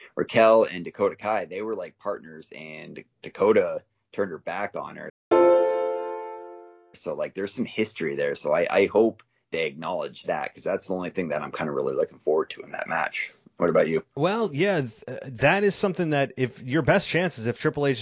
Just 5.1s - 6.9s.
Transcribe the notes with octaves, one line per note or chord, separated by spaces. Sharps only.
F4 A4 C5